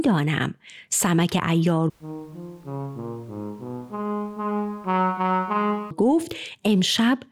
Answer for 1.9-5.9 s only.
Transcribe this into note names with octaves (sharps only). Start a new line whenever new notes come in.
D#3
F3
C#3
A#2
G#2
B2
G#3
G#3
F#3
F#3
G#3